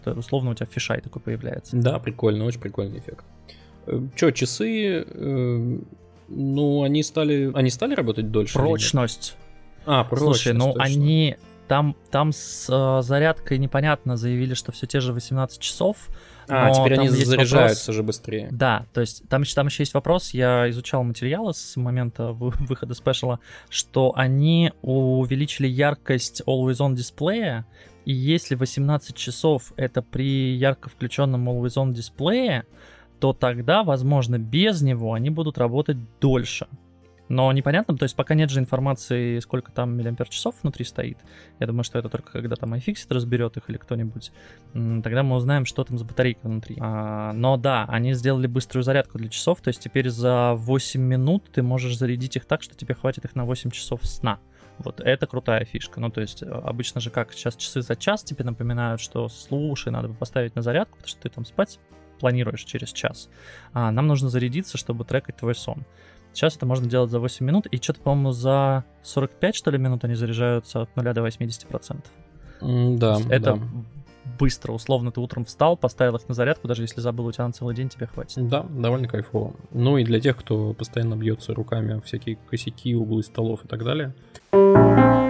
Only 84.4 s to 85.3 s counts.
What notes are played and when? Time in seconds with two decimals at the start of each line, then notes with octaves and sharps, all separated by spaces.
84.53 G3
84.75 A#1
84.97 C4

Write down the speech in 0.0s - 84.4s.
это условно у тебя фишай такой появляется. Да, прикольно, очень прикольный эффект. Э, Че, часы, э, ну, они стали, они стали работать дольше? Прочность. А, прочность. Слушай, ну, точно. они, там, там с э, зарядкой непонятно заявили, что все те же 18 часов, а, теперь они заряжаются вопрос... же быстрее. Да, то есть там, там еще есть вопрос, я изучал материалы с момента выхода спешала, что они увеличили яркость Always On дисплея, и если 18 часов это при ярко включенном Always On дисплее, то тогда, возможно, без него они будут работать дольше. Но непонятно, то есть пока нет же информации, сколько там миллиампер часов внутри стоит. Я думаю, что это только когда там iFixit разберет их или кто-нибудь. Тогда мы узнаем, что там за батарейка внутри. А, но да, они сделали быструю зарядку для часов, то есть теперь за 8 минут ты можешь зарядить их так, что тебе хватит их на 8 часов сна. Вот это крутая фишка. Ну, то есть, э, обычно же как сейчас часы за час тебе напоминают, что слушай, надо бы поставить на зарядку, потому что ты там спать планируешь через час. А нам нужно зарядиться, чтобы трекать твой сон. Сейчас это можно делать за 8 минут, и что-то, по-моему, за 45, что ли, минут они заряжаются от 0 до 80%. Mm, да, это да. быстро, условно, ты утром встал, поставил их на зарядку, даже если забыл, у тебя на целый день тебе хватит. Да, довольно кайфово. Ну и для тех, кто постоянно бьется руками всякие косяки, углы столов и так далее,